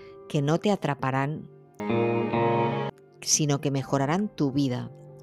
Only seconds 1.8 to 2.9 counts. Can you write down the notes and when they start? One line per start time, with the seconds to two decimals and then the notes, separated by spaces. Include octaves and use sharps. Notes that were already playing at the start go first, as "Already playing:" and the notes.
Already playing: G#2 G#3 D#4
1.90 A#2
2.33 A#2 C#3 G#3 C#4